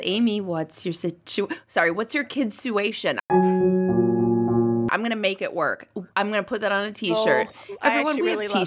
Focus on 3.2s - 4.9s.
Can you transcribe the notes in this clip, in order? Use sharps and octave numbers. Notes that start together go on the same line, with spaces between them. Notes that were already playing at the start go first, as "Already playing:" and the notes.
F#3 G#5
F#3
A#2
A#2
A#2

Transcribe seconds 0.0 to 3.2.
Amy, what's your situ? Sorry, what's your kid's situation?